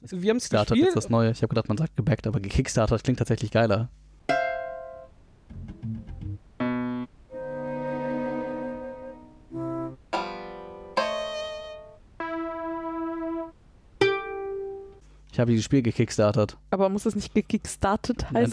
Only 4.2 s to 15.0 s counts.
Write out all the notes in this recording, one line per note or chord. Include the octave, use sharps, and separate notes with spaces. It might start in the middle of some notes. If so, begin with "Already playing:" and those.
C5 E5 F5
F1 G#3
G#3 E4
A2
F3 G#3
E1 C4
G2 D#3
B2
D3 B3 D#4 C5
C3 E4
F3 G3 B3
A3 C5 C#5 D#5
E4
G4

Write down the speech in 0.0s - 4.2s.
Wir haben es gespielt. jetzt das Neue. Ich habe gedacht, man sagt gebackt, aber gekickstartet klingt tatsächlich geiler.